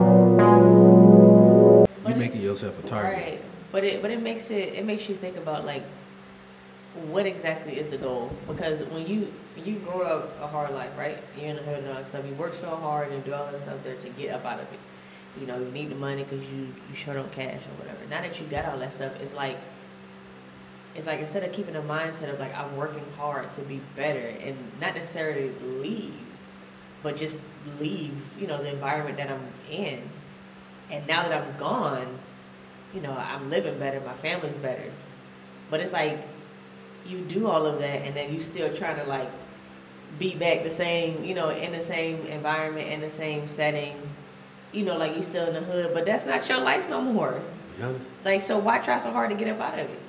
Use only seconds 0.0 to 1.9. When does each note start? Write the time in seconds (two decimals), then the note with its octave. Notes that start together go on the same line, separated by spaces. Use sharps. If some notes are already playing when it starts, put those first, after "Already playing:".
Already playing: A#2 F#3 B3
0.39 G#3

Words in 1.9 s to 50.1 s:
But you it- making yourself a target. Right. But it but it makes it it makes you think about like what exactly is the goal? Because when you you grow up a hard life, right? You're in the hood and all that stuff. You work so hard and do all that stuff there to get up out of it. You know, you need the money because you you short on cash or whatever. Now that you got all that stuff, it's like it's like instead of keeping a mindset of like I'm working hard to be better and not necessarily leave, but just leave, you know, the environment that I'm in. And now that I'm gone, you know, I'm living better, my family's better. But it's like you do all of that and then you still trying to like be back the same, you know, in the same environment, in the same setting. You know, like you still in the hood, but that's not your life no more. Be honest. Like, so why try so hard to get up out of it?